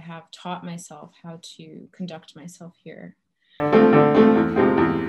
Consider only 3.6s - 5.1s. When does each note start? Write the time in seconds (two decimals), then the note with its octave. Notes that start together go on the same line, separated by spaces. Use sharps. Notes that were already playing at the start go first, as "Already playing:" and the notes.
Already playing: D3
3.72 F3 A3 C4
3.93 D3
4.15 F3 A3 C4
4.35 E2
4.56 C3 F3 G#3 C4
4.77 E2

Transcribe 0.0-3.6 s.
have taught myself how to conduct myself here.